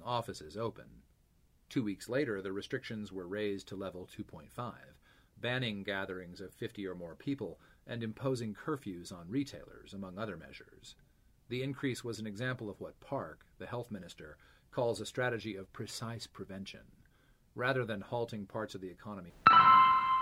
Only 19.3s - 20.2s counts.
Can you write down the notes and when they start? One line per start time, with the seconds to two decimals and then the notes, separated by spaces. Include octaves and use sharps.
19.47 E6
19.53 B5
19.59 C6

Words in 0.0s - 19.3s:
offices open. Two weeks later, the restrictions were raised to level 2.5, banning gatherings of 50 or more people and imposing curfews on retailers, among other measures. The increase was an example of what Park, the health minister, calls a strategy of precise prevention. Rather than halting parts of the economy